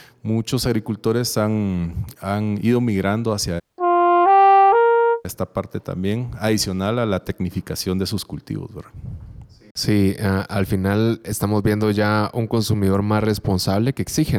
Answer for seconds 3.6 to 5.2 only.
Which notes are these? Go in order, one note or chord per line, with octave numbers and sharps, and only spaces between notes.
F4
G4
A#4